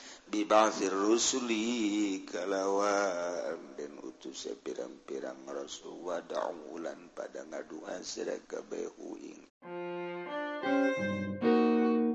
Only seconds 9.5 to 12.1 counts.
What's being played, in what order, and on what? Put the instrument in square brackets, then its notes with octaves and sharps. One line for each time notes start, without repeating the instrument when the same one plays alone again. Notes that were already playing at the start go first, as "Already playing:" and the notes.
[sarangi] F3
D4
[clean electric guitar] C#4 G4 [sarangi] C5
[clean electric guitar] B1 G2
[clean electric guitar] A#3 D#4 A#4 [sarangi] F#4